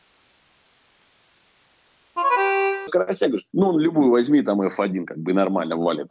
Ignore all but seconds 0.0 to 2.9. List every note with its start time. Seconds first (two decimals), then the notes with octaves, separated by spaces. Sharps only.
2.17 F4
2.24 C#5
2.30 B4
2.37 G4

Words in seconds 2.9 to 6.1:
карася, говоришь, ну, он любую возьми, там, F1, как бы нормально валит.